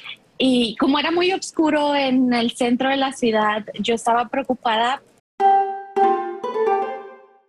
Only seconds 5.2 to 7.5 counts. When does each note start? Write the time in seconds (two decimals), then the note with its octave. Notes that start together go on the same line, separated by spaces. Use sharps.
5.40 G4
5.96 G4
6.03 F4
6.43 B4
6.54 A4
6.66 G4
6.82 C5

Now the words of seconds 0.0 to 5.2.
Y como era muy oscuro en el centro de la ciudad, yo estaba preocupada